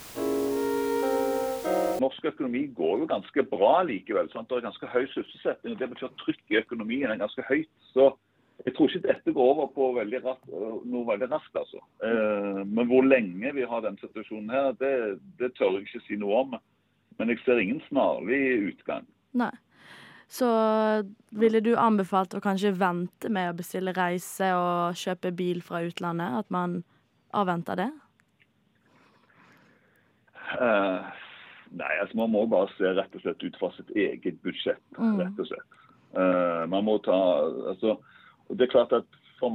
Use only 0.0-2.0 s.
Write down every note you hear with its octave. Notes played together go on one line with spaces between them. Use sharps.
A#2 C#4 E4 G#4
A#4
C4
F#3 D#4 E4 C5 F5